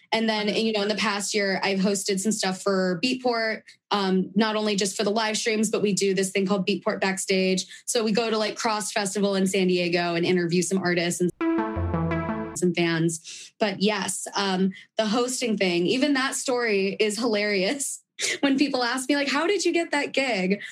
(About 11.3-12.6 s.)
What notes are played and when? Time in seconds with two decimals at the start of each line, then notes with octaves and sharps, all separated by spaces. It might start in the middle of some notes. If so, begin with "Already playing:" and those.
11.41 E4
11.58 A3
11.76 F2
11.94 E3
12.11 E4
12.29 A3